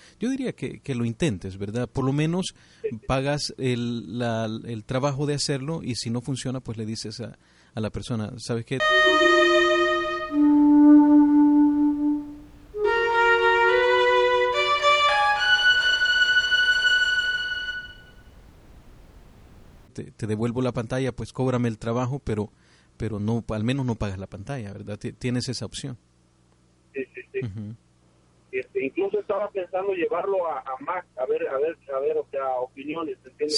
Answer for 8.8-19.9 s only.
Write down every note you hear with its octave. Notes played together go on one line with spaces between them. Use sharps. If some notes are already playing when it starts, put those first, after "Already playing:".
Already playing: D#5
F#4
D#4
F4
D4
G#4
F#4 A#4
A#4
A#4
B4
D5
D5
G#5
F#6
F#6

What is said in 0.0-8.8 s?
yo diría que, que lo intentes, ¿verdad? Por lo menos pagas el, la- el trabajo de hacerlo y si no funciona, pues le dices a, a la persona, ¿sabes qué?